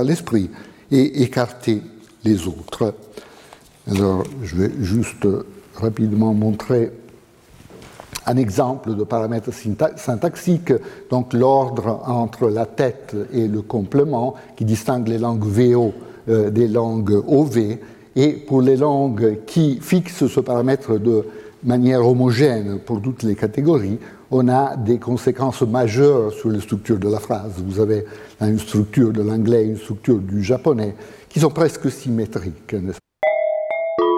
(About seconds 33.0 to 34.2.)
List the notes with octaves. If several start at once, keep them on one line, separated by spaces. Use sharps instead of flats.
D#5 E5
E5
F4 B5